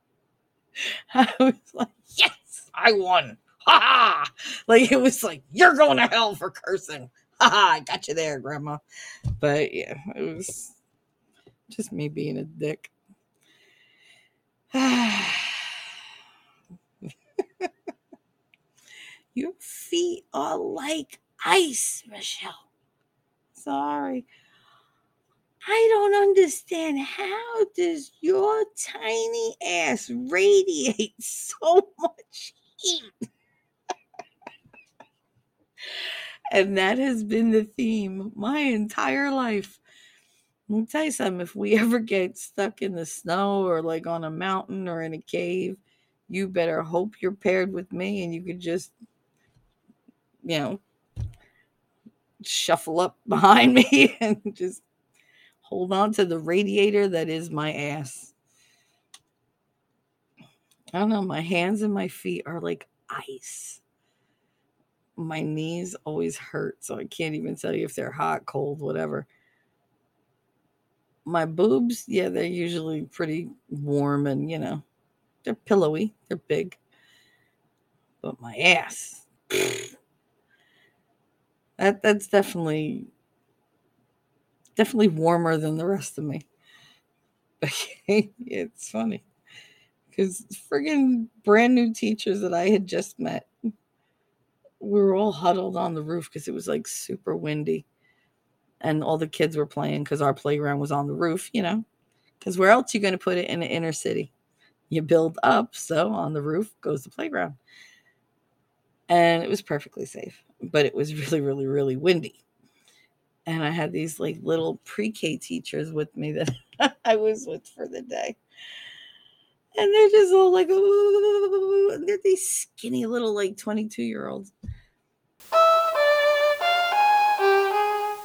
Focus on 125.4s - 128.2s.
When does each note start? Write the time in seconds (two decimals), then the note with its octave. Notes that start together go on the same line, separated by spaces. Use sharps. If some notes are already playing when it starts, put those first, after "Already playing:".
125.53 E5
125.96 D5
126.62 F5
126.95 G#5
127.41 G4
127.74 G#4